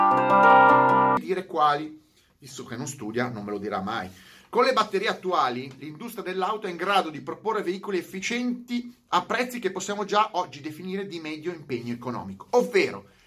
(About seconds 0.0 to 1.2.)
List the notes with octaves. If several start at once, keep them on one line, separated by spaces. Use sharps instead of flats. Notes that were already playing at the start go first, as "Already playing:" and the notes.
Already playing: G3 D4 F4 G4
C3
C5
G3
A#4
C3
C3 D4
G3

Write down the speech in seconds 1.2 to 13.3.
dire quali, visto che non studia non me lo dirà mai. Con le batterie attuali, l'industria dell'auto è in grado di proporre veicoli efficienti a prezzi che possiamo già oggi definire di medio impegno economico, ovvero